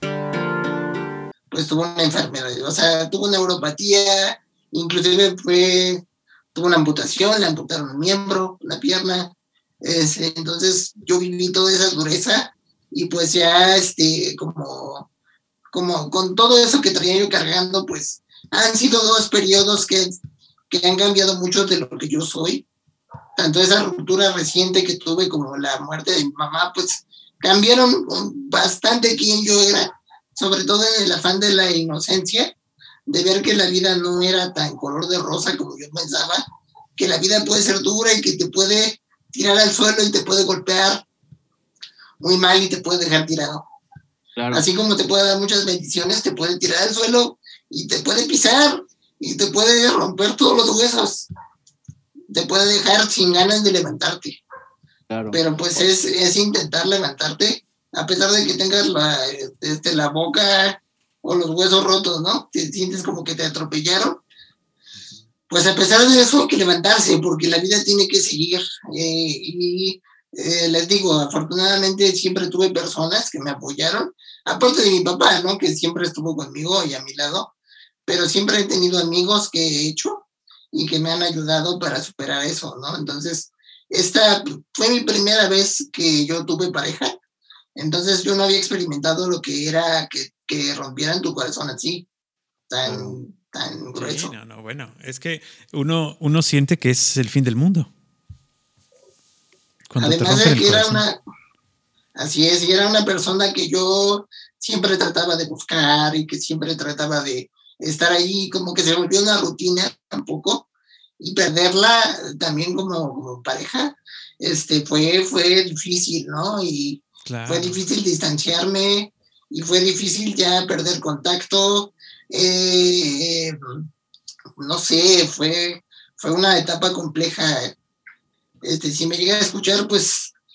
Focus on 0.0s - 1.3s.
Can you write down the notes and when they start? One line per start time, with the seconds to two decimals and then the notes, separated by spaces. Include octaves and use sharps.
0.02 D3 G3 G4
0.33 F3 A#3 F4
0.64 D3 D4
0.94 D3 G3 G4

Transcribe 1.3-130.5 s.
pues tuvo una enfermedad, o sea, tuvo neuropatía, inclusive fue, tuvo una amputación, le amputaron un miembro, la pierna, este, entonces yo viví toda esa dureza y pues ya este, como, como con todo eso que traía yo cargando, pues han sido dos periodos que, que han cambiado mucho de lo que yo soy tanto esa ruptura reciente que tuve como la muerte de mi mamá, pues cambiaron bastante quién yo era, sobre todo en el afán de la inocencia, de ver que la vida no era tan color de rosa como yo pensaba, que la vida puede ser dura y que te puede tirar al suelo y te puede golpear muy mal y te puede dejar tirado. Así como te puede dar muchas bendiciones, te puede tirar al suelo y te puede pisar y te puede romper todos los huesos te puede dejar sin ganas de levantarte. Pero pues es, es, intentar levantarte, a pesar de que tengas la, este, la boca o los huesos rotos, ¿no? Te sientes como que te atropellaron. Pues a pesar de eso, hay que levantarse, porque la vida tiene que seguir. Eh, y eh, les digo, afortunadamente siempre tuve personas que me apoyaron, aparte de mi papá, ¿no? Que siempre estuvo conmigo y a mi lado, pero siempre he tenido amigos que he hecho y que me han ayudado para superar eso, ¿no? Entonces, esta fue mi primera vez que yo tuve pareja, entonces yo no había experimentado lo que era que, que rompieran tu corazón así, tan, tan grueso. Sí, no, no, bueno, es que uno, uno siente que es el fin del mundo. Además de que era una, así es, y era una persona que yo siempre trataba de buscar y que siempre trataba de, estar ahí como que se volvió una rutina tampoco y perderla también como, pareja este fue fue difícil no y fue difícil distanciarme y fue difícil ya perder contacto eh, no sé fue fue una etapa compleja. Este si me llega a escuchar pues